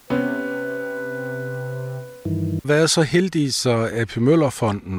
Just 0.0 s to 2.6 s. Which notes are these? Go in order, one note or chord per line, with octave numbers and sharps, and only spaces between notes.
C3 B3 C#4 B4
G2 D#3 E3